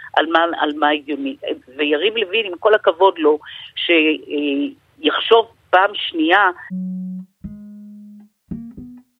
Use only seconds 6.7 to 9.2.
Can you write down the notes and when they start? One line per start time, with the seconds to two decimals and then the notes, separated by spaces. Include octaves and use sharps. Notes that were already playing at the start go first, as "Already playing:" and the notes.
Already playing: F#3
7.44 G#3
8.51 A#3
8.77 B3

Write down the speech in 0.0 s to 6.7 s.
על מה, על מה הגיוני. ויריב לוין, עם כל הכבוד לו, שיחשוב פעם שנייה